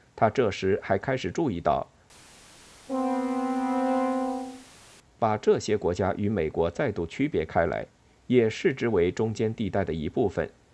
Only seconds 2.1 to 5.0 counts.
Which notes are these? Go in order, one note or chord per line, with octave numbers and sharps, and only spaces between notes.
B3 C4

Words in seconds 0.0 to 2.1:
他这时还开始注意到。